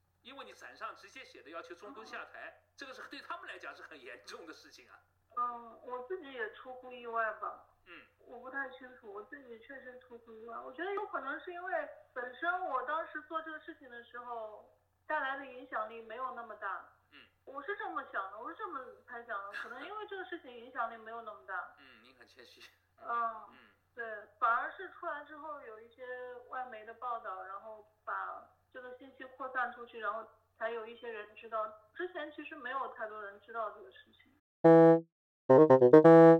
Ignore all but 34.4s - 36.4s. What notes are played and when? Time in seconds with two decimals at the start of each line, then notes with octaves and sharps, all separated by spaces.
34.65 E3
35.50 C3
35.58 D#3
35.70 C3
35.81 B2
35.93 D#3
36.04 E3